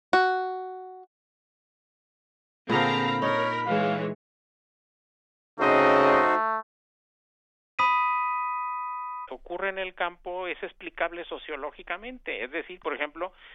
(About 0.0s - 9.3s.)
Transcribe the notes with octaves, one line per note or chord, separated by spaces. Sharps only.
F#4
A#2 D3 C4 G#4 F5 A#5 B5
D#4 A#4 C#5
E3 G#3 C#5 F5
C#3 A3 C4 D#4 F#4 C5 D#5
B5 D#6 B6 D#7